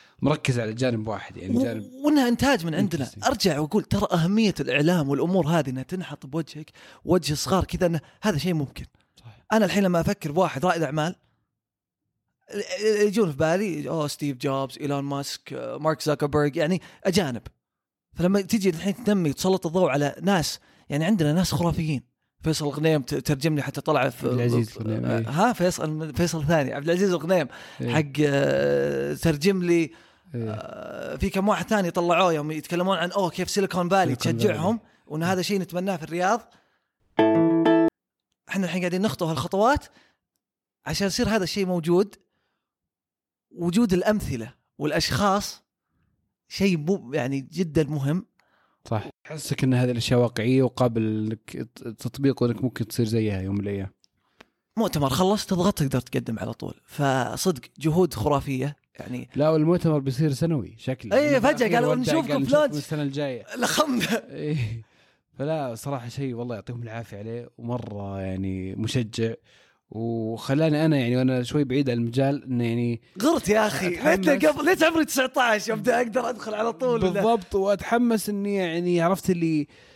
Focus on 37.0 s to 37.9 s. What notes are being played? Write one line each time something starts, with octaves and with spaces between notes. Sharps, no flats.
A2 E4 A4
E3
E3
E3 E4 A4